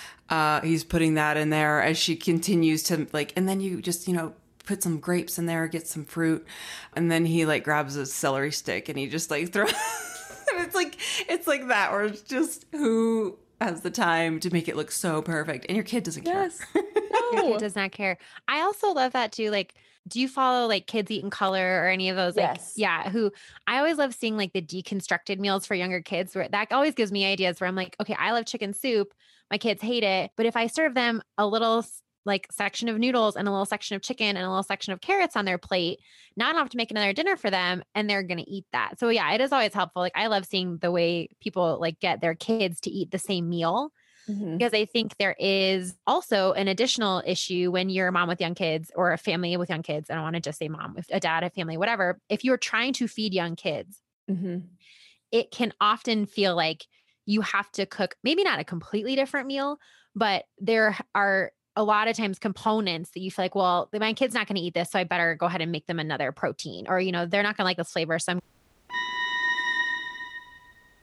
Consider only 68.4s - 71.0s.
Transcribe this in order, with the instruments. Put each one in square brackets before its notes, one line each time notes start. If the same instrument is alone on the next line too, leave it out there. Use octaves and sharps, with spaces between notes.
[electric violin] B5 A#6